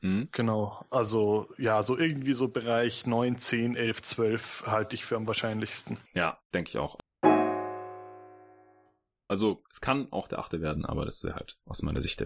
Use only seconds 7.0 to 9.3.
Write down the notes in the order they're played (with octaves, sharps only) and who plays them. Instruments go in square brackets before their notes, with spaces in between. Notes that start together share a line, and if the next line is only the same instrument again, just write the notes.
[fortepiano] G#2 F#3 D#4 F#4 E5 G#5